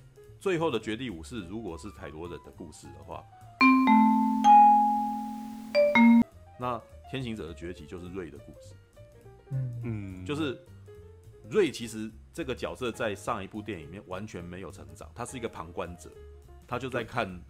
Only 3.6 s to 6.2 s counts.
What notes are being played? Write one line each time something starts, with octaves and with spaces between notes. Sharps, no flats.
C4
A3
G#5
D5
A#3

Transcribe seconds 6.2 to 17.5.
那天行者的崛起就是瑞的故事。嗯，就是瑞其实这个角色在上一部电影里面完全没有成长，他是一个旁观者，他就在看